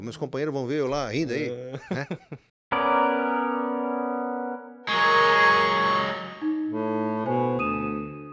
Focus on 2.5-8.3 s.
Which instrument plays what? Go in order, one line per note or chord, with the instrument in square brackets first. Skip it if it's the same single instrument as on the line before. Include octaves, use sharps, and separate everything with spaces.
[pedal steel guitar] B3 C#4 A#4 D5
[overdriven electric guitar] F#3 G#3 [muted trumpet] G#4 [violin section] A#4 A#5 [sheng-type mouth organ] C#6
[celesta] D#4
[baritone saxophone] A2
[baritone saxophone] B2 [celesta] C5 G#5
[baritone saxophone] D2 [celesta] D#6 D#7 E7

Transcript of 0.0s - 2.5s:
Meus companheiros vão ver eu lá rindo aí. né?